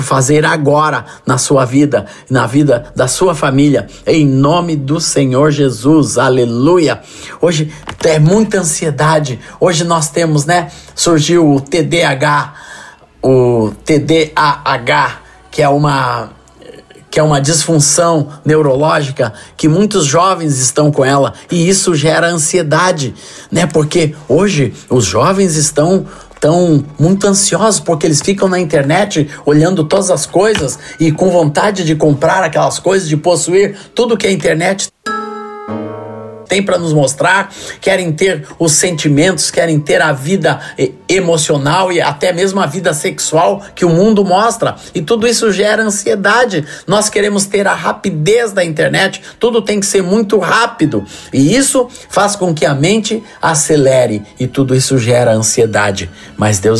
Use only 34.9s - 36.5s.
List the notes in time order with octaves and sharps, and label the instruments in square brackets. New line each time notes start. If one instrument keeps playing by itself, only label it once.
[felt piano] A3 [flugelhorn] G#4 [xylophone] E6 G#6
[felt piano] A2 [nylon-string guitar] A3 A#3 D#4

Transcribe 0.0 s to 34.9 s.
fazer agora na sua vida, na vida da sua família, em nome do Senhor Jesus, aleluia. Hoje é muita ansiedade, hoje nós temos, né? Surgiu o TDAH, o TDAH, que é uma que é uma disfunção neurológica que muitos jovens estão com ela e isso gera ansiedade, né? Porque hoje os jovens estão estão muito ansiosos porque eles ficam na internet olhando todas as coisas e com vontade de comprar aquelas coisas, de possuir tudo que a internet